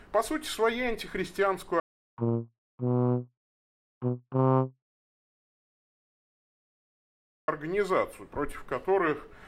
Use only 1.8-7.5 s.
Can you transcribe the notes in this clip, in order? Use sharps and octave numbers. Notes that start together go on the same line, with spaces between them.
A#2
B2
B2
C3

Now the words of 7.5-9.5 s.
организацию, против которых